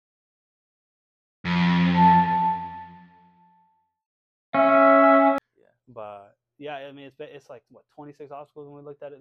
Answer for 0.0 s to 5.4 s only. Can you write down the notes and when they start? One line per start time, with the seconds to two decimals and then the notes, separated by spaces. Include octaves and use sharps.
1.45 F2
1.96 A5
4.54 C#4 E5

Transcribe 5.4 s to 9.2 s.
Yeah. But yeah, I mean, it's it's like what 26 obstacles when we looked at it